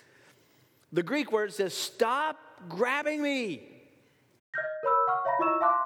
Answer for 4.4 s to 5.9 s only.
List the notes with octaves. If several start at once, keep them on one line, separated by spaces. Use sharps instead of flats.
D#5 F6 G6 A#6
A#4 C#5 B5 E6
F#5 C#6 F6
C#5 E5 F5 A#5 B5 A#6
E4 F4 D#5 C#6 E6 E7
E5 F5 A5 C6 D6 F#6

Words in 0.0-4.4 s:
The Greek word says, Stop grabbing me.